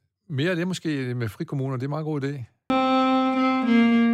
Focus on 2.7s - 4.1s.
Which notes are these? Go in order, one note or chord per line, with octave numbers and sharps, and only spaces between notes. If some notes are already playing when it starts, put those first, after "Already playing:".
Already playing: C4
C4
A#3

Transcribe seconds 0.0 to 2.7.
mere af det måske med frikommuner, det er en meget god idé.